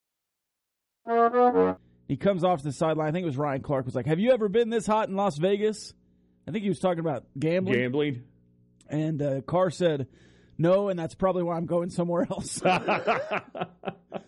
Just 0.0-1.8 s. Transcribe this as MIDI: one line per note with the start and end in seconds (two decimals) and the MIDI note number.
1.08 1.27 58
1.32 1.48 59
1.50 1.70 42